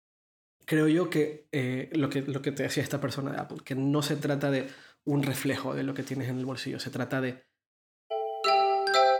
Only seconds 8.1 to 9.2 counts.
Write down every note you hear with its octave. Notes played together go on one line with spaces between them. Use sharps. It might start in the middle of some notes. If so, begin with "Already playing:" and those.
Already playing: A4 E5 G5
G4 E5 G5 E6
G6
C5 E5 G5 E6